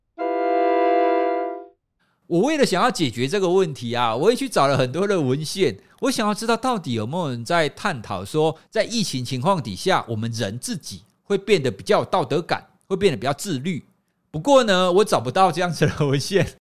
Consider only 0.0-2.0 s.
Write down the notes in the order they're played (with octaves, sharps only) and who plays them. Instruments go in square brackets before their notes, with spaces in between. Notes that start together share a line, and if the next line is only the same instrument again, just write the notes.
[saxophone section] E4 F4 G4 B4 F5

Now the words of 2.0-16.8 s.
我为了想要解决这个问题啊，我也去找了很多的文献，我想要知道到底有没有人在探讨说，在疫情情况底下，我们人自己会变得比较有道德感，会变得比较自律。不过呢，我找不到这样子的文献，